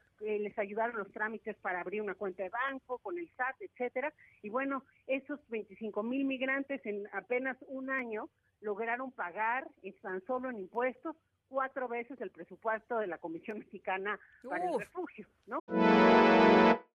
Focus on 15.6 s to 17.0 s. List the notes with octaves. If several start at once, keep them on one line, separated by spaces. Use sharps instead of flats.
F#3 G#3 A#3 E4 A4 B4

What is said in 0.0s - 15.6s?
eh, les ayudaron los trámites para abrir una cuenta de banco, con el SAT, etcétera. Y bueno, esos 25 mil migrantes en apenas un año lograron pagar, están solo en impuestos, cuatro veces el presupuesto de la Comisión Mexicana para el Refugio, ¿no?